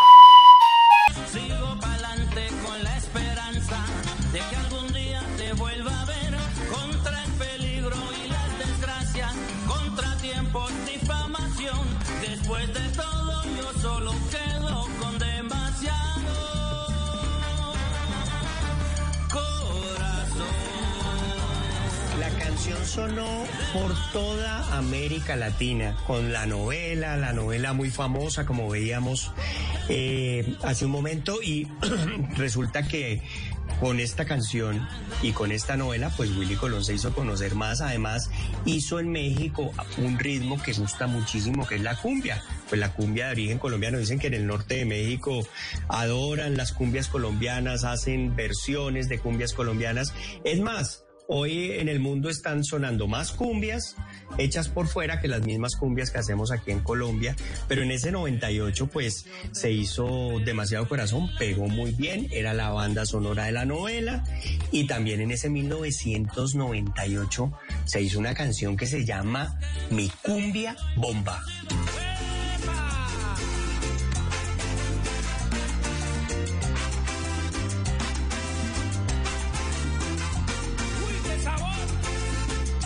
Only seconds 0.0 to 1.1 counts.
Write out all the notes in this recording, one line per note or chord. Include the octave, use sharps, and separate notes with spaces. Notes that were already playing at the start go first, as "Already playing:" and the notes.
Already playing: B5
A#5
G#5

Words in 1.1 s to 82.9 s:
Sigo pa'lante con la esperanza de que algún día te vuelva a ver. Contra el peligro y las desgracias, contratiempos, difamación. Después de todo, sonó por toda América Latina con la novela, la novela muy famosa como veíamos eh, hace un momento y resulta que con esta canción y con esta novela, pues Willy Colón se hizo conocer más. Además, hizo en México un ritmo que gusta muchísimo, que es la cumbia. Pues la cumbia de origen colombiano. Dicen que en el norte de México adoran las cumbias colombianas, hacen versiones de cumbias colombianas. Es más, Hoy en el mundo están sonando más cumbias hechas por fuera que las mismas cumbias que hacemos aquí en Colombia, pero en ese 98 pues se hizo demasiado corazón, pegó muy bien, era la banda sonora de la novela y también en ese 1998 se hizo una canción que se llama Mi cumbia bomba.